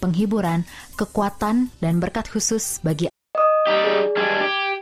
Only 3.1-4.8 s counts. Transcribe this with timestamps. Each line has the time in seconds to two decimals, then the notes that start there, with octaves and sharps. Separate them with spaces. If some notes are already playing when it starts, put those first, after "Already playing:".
3.35 D#5 D#6
3.67 G3 D#4 G4
3.84 G#4 D5
4.17 G3 G#3 D4 G#6
4.41 G4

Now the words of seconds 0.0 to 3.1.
penghiburan, kekuatan, dan berkat khusus bagi